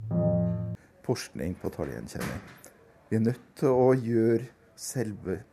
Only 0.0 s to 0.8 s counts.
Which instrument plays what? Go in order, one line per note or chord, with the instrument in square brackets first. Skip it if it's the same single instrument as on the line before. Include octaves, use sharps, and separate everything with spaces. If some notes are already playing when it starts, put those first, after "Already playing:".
Already playing: [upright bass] A2
[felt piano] F2